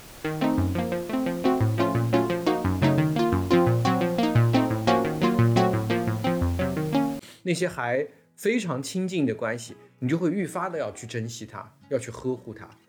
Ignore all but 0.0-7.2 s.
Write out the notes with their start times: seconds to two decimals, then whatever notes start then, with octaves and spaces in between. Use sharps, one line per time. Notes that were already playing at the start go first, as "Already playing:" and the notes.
0.24 D#3
0.41 A3 C4 D#4
0.58 F#2
0.75 F3 A#3
0.92 F3
1.09 A3 C4
1.26 F3
1.44 A3 C4 F#4
1.61 A2
1.78 F3 A3 C#4 F4
1.95 A#2
2.13 F#3 A3 C#4 F4
2.30 F3
2.47 A#3 D#4 F#4
2.64 F#2
2.82 C#3 F#3 A3 D#4
2.98 D#3
3.16 A#3 F4
3.32 F#2
3.51 F3 C4 F4
3.67 A#2
3.85 F#3 C4 F#4
4.01 F3
4.18 A#3 D#4
4.35 A#2
4.53 A3 C4 D#4
4.70 A2
4.87 F3 A#3 C#4 F#4
5.05 D#3
5.22 F#3 A#3 F4
5.39 A#2
5.56 F#3 A3 C4 F#4
5.73 A2
5.90 F3 A#3
6.07 A2
6.24 F3 C4
6.41 F2
6.59 C3 F#3
6.77 D#3
6.93 A#3 C#4